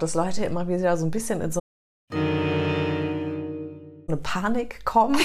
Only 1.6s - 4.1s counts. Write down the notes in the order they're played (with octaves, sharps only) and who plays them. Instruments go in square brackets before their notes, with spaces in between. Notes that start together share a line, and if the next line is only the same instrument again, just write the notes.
[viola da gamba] F#2 D3 D#3 [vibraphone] D#4 A#4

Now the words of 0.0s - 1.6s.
dass Leute immer wieder so ein bisschen in so